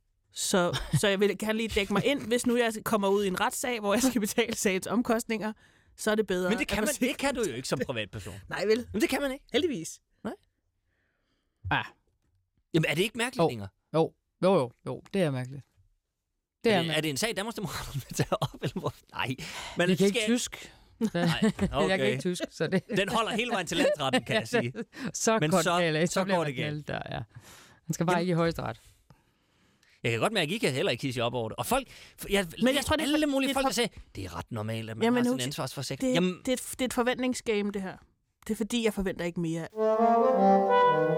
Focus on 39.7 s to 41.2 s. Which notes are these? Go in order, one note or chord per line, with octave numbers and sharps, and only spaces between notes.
A3
A#3
C4
G3
B4
D#3
E3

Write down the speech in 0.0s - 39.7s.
Så, så jeg vil gerne lige dække mig ind, hvis nu jeg kommer ud i en retssag, hvor jeg skal betale sagens omkostninger, så er det bedre. Men det kan, man, det kan du jo ikke som privatperson. Nej vel, Men det kan man ikke. heldigvis. Ah, Jamen, er det ikke mærkeligt, Jo. Inger? jo, jo, jo, jo, det er mærkeligt. Det er, Er det, er det en sag, Danmarksdemokraterne vil tage op? Eller hvor? Nej. Men Jeg kan ikke skal- tysk. Nej, okay. Jeg kan ikke tysk, så det... Den holder hele vejen til landsretten, kan jeg sige. så Men godt så- galt, så bliver går det galt. Der, ja. Han skal bare Jamen- ikke i højesteret. Jeg kan godt mærke, at I kan heller ikke hisse op over det. Og folk, jeg, Men jeg tror, det er- alle mulige det folk, for- der sagde, det er ret normalt, at man Jamen, har sin husk- ansvarsforsikring. Det, Jamen, det, er et, det er et forventningsgame, det her. Det er fordi, jeg forventer ikke mere.